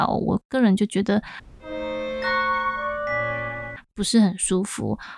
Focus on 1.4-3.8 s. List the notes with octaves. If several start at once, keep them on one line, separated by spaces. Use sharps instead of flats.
A3 D#4 C5
A#5 C#6 F#6 A#6
D5
A#2 C#4 G#5 B6